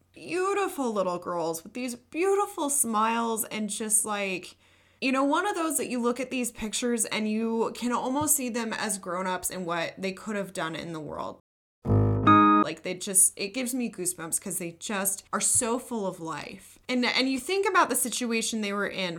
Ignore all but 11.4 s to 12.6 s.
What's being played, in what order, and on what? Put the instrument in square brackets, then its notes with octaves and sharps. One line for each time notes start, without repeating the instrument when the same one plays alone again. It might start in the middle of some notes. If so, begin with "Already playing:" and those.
[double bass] G#1
[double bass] G#3 [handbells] D#4 D#6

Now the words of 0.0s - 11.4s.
beautiful little girls with these beautiful smiles and just like you know, one of those that you look at these pictures and you can almost see them as grown-ups and what they could have done in the world.